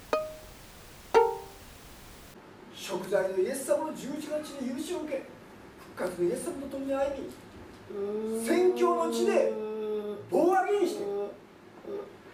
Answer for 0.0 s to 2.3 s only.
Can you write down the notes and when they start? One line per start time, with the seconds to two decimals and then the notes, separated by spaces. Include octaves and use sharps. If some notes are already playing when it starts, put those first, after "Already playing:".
0.13 D#5
1.14 G4 A4 A#4